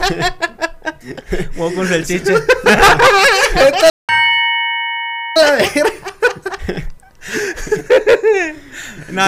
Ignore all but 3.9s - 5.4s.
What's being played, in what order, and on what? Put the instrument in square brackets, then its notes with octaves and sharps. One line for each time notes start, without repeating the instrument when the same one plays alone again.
[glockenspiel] A#5 G6 A6 A#6 C#7 F#7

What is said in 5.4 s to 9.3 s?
la verga. No,